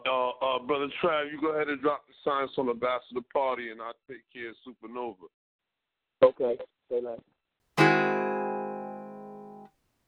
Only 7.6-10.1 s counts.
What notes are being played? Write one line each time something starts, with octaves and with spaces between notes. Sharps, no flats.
D#3 G#3 C4 E4 F#4 G#4